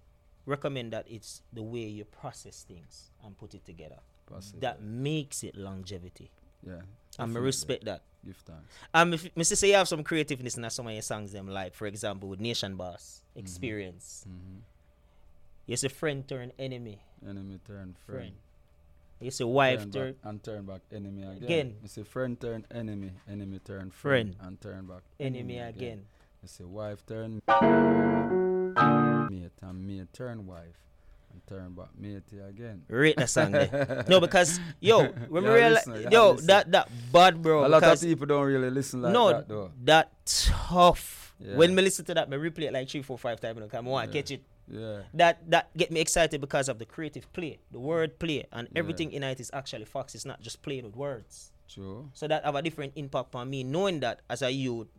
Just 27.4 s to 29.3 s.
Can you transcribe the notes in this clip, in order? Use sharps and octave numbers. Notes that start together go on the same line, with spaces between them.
C#5 G5 A#5 D6 F#6
G1 A#3 E4 G#4
F#3
A#2 D3 G#5 D#6 E6 G6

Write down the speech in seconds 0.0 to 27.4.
recommend that it's the way you process things and put it together that makes it longevity Yeah. and definitely. respect that Give thanks. um if me say you have some creativeness in some of your songs them like for example with nation boss Mm-hmm. experience hmm you say friend turn enemy Enemy turn friend. friend you say wife turn turn and turn back enemy again. Again. You say friend turn enemy, enemy turn Friend. friend, and turn back enemy again You say wife turn